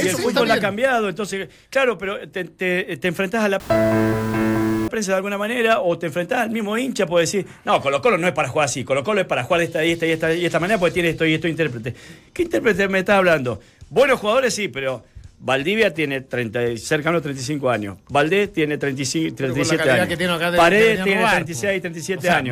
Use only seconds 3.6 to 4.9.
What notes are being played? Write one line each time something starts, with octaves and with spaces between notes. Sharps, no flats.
A2 E5
A2
A2
A2
A2